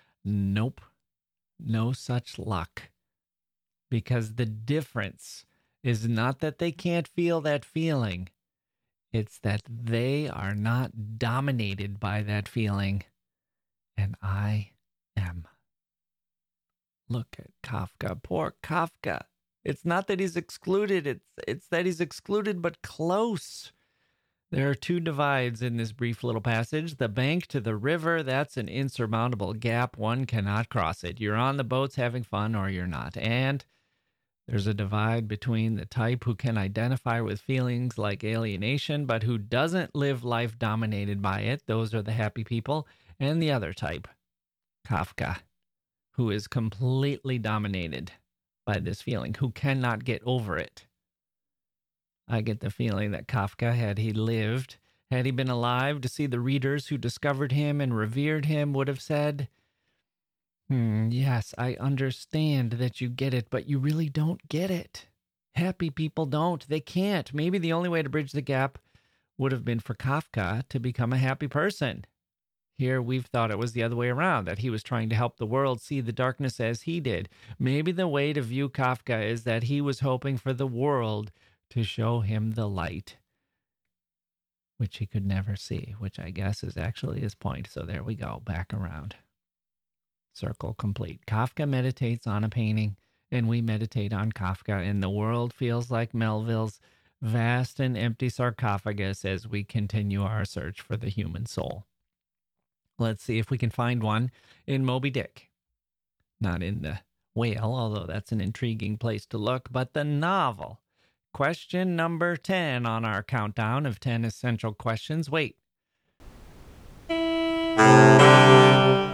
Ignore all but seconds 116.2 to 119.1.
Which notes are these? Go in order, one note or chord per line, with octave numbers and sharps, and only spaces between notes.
E4
A2 C3
D3 G3